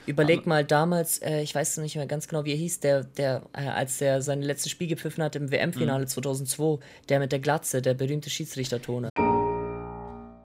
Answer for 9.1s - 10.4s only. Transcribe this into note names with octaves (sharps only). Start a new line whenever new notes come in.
A#1 A#5 D7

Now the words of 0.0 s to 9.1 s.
überleg mal damals, äh, ich weiß nicht mehr ganz genau, wie er hieß, der, der äh, als der sein letztes Spiel gepfiffen hat im WM-Finale mhm. 2002, der mit der Glatze, der berühmte Schiedsrichter-Tone.